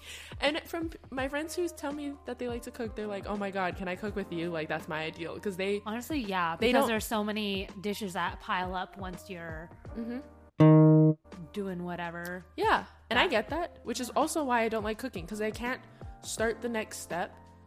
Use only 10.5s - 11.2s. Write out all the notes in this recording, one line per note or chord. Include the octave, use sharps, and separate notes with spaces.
D#3